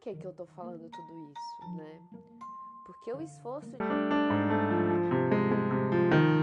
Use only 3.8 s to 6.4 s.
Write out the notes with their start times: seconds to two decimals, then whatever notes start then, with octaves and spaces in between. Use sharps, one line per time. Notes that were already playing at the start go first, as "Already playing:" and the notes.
Already playing: G3 A3
3.90 D4
4.11 D4
4.30 G#2
4.50 A3
4.70 F3
4.90 F3
5.11 C3
5.31 G#3
5.51 G#3
5.71 C3
5.92 F3
6.11 D#3